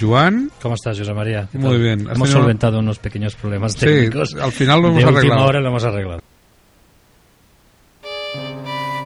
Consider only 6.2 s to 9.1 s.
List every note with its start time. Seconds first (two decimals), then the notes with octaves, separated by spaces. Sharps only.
8.03 G#4 D5
8.34 C#3 C4
8.65 D5 B5